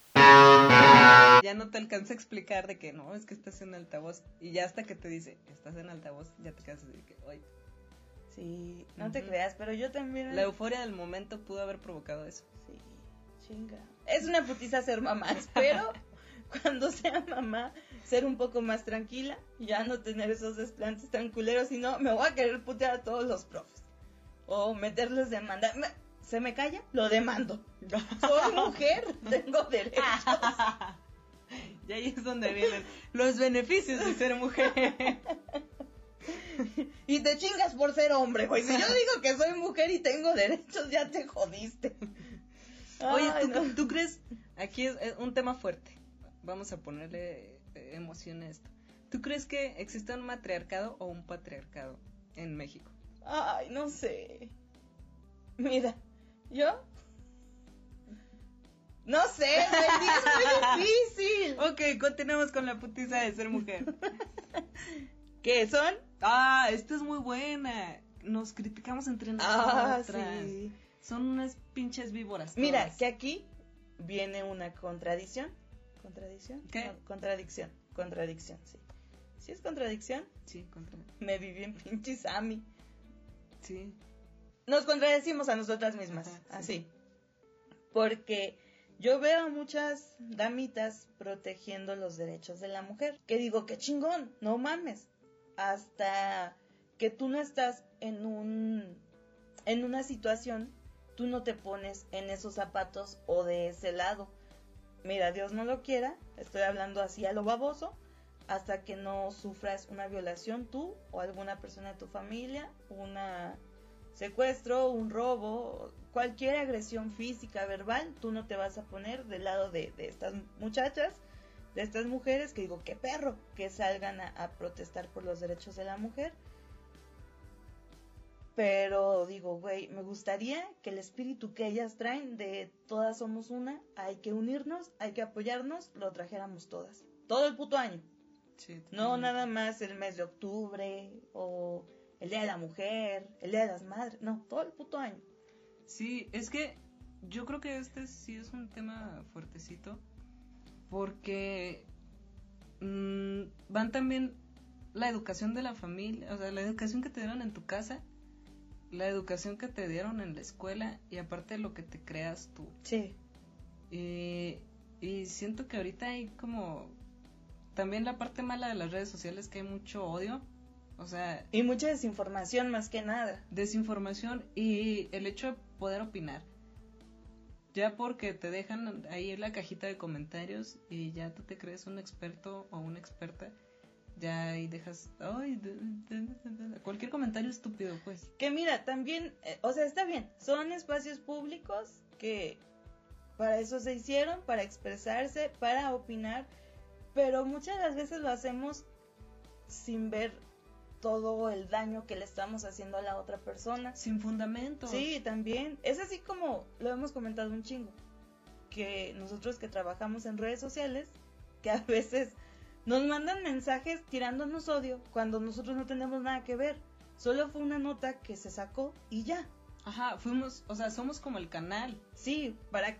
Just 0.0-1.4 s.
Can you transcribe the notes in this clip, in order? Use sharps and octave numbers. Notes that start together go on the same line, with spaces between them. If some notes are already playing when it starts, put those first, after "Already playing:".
C#3
B2
C#3
B2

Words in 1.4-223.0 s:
ya no te alcanza a explicar de que no, es que estás en altavoz. Y ya hasta que te dice, estás en altavoz, ya te quedas de que, oye. Sí, no te creas, pero yo también. La euforia del momento pudo haber provocado eso. Chinga. Es una putiza ser mamá, espero cuando sea mamá ser un poco más tranquila, ya no tener esos desplantes tan culeros, si no me voy a querer putear a todos los profes. O meterles demanda. ¿Se me calla? Lo demando. Soy mujer, tengo derechos. Y ahí es donde vienen los beneficios de ser mujer. y te chingas por ser hombre, güey. Si yo digo que soy mujer y tengo derechos, ya te jodiste. Oye, ¿tú, crees? Aquí es, un tema fuerte. Vamos a ponerle eh, emoción a esto. ¿Tú crees que existe un matriarcado o un patriarcado en México? Ay, no sé. Mira, yo no sé, es muy difícil. ok, continuemos con la putiza de ser mujer. ¿Qué son? Ah, esta es muy buena. Nos criticamos entre ah, nosotras. Ah, sí. Son unas pinches víboras. Mira, que aquí viene una contradicción. ¿Contradicción? ¿Qué? contradicción. Contradicción, sí. ¿Sí es contradicción? Sí, contradicción. Me viví en pinches Ami. Sí. Nos contradecimos a nosotras mismas, así. Porque yo veo a muchas damitas protegiendo los derechos de la mujer. Que digo, qué chingón, no mames. Hasta que tú no estás en un en una situación, tú no te pones en esos zapatos o de ese lado. Mira, Dios no lo quiera, estoy hablando así a lo baboso, hasta que no sufras una violación tú o alguna persona de tu familia, una secuestro, un robo, cualquier agresión física, verbal, tú no te vas a poner del lado de, estas muchachas, de estas mujeres, que digo, qué perro, que salgan a, protestar por los derechos de la mujer. Pero digo, güey, me gustaría que el espíritu que ellas traen de todas somos una, hay que unirnos, hay que apoyarnos, lo trajéramos todas. Todo el puto año. no nada más el mes de octubre o el Día de la Mujer, el Día de las Madres, no, todo el puto año. Sí, es que yo creo que este sí es un tema fuertecito porque mm, van también la educación de la familia, o sea, la educación que te dieron en tu casa, la educación que te dieron en la escuela y aparte lo que te creas tú. Sí. Y, y siento que ahorita hay como también la parte mala de las redes sociales que hay mucho odio o sea... Y mucha desinformación más que nada. Desinformación y el hecho de poder opinar. Ya porque te dejan ahí en la cajita de comentarios y ya tú te crees un experto o una experta, ya ahí dejas, ay, cualquier comentario estúpido, pues. Que mira, también, eh, o sea, está bien, son espacios públicos que para eso se hicieron, para expresarse, para opinar, pero muchas de las veces lo hacemos sin ver todo el daño que le estamos haciendo a la otra persona. Sin fundamento. Sí, también. Es así como lo hemos comentado un chingo. Que nosotros que trabajamos en redes sociales, que a veces nos mandan mensajes tirándonos odio cuando nosotros no tenemos nada que ver. Solo fue una nota que se sacó y ya. Ajá, fuimos, o sea, somos como el canal. Sí, para